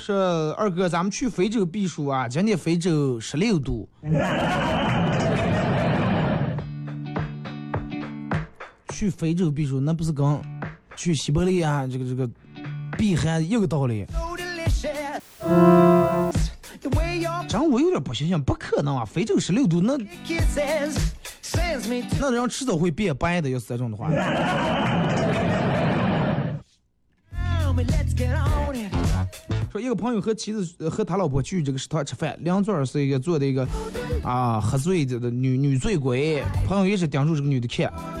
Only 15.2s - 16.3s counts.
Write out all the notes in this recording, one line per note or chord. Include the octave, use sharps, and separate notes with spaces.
F3 E4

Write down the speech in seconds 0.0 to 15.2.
说二哥，咱们去非洲避暑啊！今天非洲十六度。去非洲避暑，那不是跟去西伯利亚这个这个避寒一个道理？